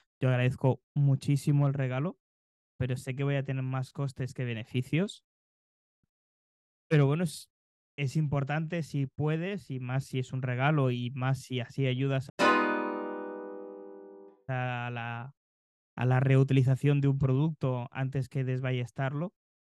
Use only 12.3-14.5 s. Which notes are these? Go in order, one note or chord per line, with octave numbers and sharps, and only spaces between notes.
G3 G#3 B3 D#4 F4 B4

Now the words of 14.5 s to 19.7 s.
a la, a la reutilización de un producto antes que desballestarlo,